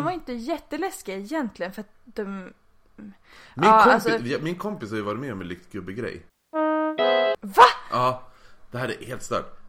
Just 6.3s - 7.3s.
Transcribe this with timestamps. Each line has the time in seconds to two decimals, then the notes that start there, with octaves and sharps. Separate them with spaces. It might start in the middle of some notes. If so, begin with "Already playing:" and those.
6.54 D#4
6.99 B3 G#4 C5 E5